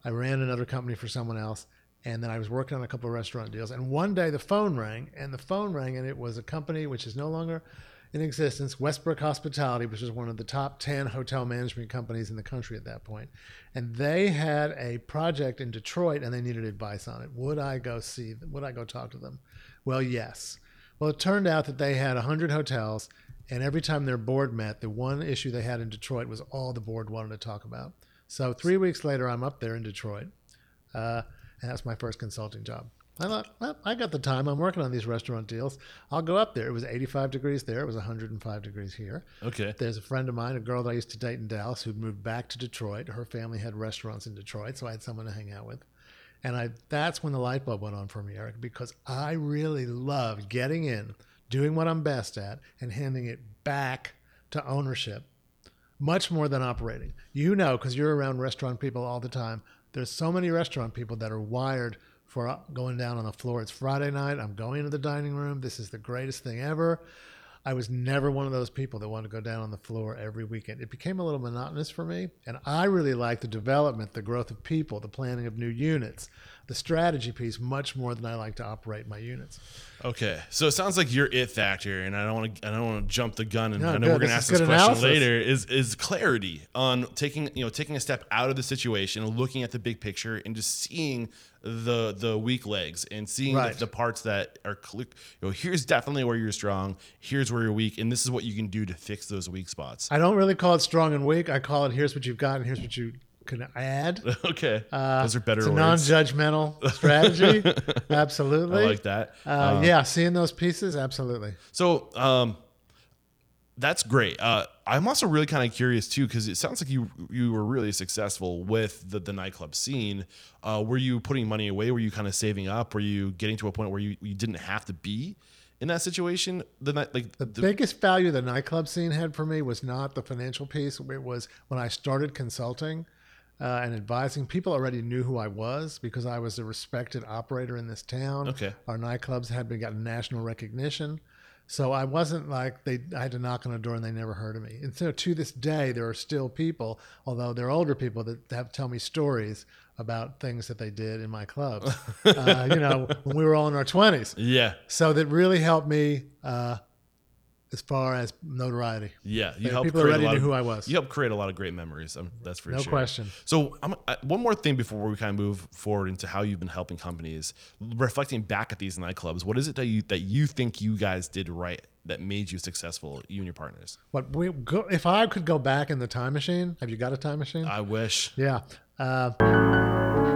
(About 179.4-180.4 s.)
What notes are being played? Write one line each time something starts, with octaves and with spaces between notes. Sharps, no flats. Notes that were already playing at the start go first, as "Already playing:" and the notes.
Already playing: A1 A2 F#3 A3 C#4 G6
F#6
F#6
D3 A3 C#4